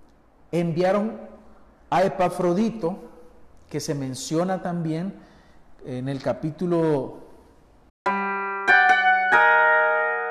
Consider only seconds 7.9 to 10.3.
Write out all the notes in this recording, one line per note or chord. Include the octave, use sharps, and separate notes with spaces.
G3
D5 F#5 G5
F#5
A#4 D#5 G#5